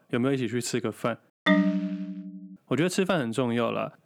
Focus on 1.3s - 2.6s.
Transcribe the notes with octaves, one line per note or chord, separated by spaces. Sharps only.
F#3 G3 D4 D#5